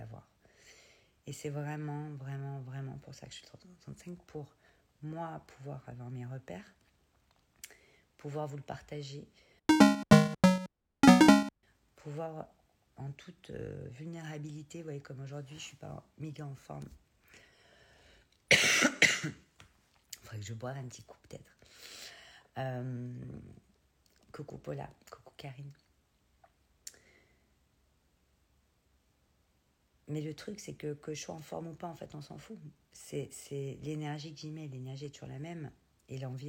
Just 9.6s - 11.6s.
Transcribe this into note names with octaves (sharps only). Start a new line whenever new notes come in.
D#4
G#3 C#4
D#3 G#3
F#3
C#4
F#3 B3
D#4
G#3 C#4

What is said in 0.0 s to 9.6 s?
avoir. Et c'est vraiment, vraiment, vraiment pour ça que je suis 365, pour moi pouvoir avoir mes repères, pouvoir vous le partager,